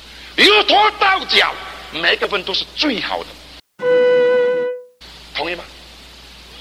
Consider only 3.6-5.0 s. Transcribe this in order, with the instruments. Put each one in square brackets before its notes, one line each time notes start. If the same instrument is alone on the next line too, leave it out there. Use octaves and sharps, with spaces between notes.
[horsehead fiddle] B4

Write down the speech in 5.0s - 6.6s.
同意吗？